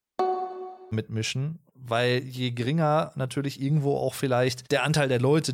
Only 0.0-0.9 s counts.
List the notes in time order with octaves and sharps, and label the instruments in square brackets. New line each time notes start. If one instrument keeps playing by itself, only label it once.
[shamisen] F#4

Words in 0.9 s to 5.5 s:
mitmischen weil je geringer natürlich irgendwo auch vielleicht der Anteil der Leute,